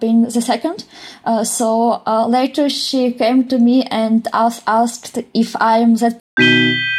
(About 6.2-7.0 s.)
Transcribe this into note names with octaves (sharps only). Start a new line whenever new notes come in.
B2 D#3 G6 B6 D#7 G7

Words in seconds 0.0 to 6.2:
being the second. So later she came to me and asked, asked if I'm that